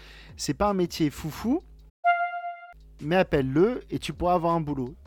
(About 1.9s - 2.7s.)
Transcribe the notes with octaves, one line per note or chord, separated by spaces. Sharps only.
F5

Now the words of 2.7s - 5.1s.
mais appelle-le et tu pourras avoir un boulot.